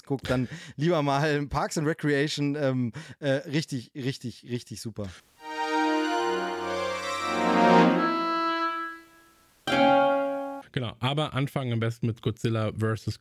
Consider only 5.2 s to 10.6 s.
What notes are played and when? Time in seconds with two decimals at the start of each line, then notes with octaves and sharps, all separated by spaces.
5.36 D#4 A#4 G5 A#5
5.76 F4 F#6
6.17 F#2
6.54 C5 C#5 C6 D6
6.84 D6 E6 A#6 B6 D7
7.17 F3 F#3 A#3 C4 D#4
7.97 E4
9.67 C#4 F5 G5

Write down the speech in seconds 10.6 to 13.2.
Genau, aber anfangen am besten mit Godzilla vs.